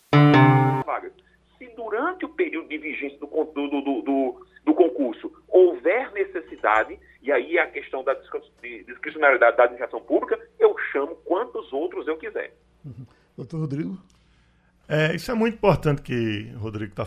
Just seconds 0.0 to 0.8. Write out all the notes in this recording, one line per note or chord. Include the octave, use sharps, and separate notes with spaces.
D3
C3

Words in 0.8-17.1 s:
vagas se durante o período de vigência do, do, do, do, do concurso houver necessidade, e aí é a questão da discricionariedade da administração pública, eu chamo quantos outros eu quiser. Uhum. Doutor Rodrigo? É, isso é muito importante que o Rodrigo está